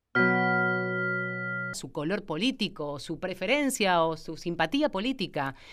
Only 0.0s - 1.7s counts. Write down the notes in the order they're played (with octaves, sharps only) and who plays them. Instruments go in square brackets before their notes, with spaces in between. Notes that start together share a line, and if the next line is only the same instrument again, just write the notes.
[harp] B2 F#3 [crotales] F6 B6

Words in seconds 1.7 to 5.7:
su color político, o su preferencia o su simpatía política.